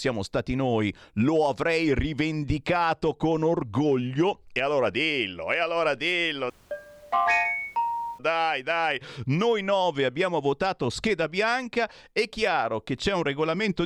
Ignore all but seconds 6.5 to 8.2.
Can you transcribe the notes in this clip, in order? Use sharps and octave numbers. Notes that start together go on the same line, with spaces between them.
D5
F5 G5 C6 D6
F5 A5 G#6 A#6 C#7 D#7
C#7
A#5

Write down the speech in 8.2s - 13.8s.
dai, dai. Noi nove abbiamo votato scheda bianca, è chiaro che c'è un regolamento